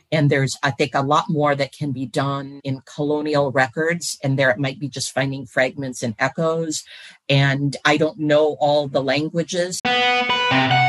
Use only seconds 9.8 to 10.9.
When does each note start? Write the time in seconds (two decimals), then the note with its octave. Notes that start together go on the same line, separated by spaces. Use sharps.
9.85 B3
10.30 B4
10.51 C3
10.71 F#5